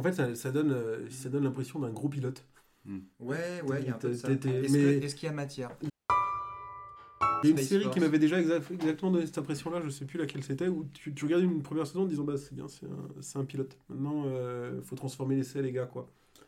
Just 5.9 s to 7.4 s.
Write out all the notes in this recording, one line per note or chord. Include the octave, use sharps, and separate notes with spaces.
B5 D6
C#6 E6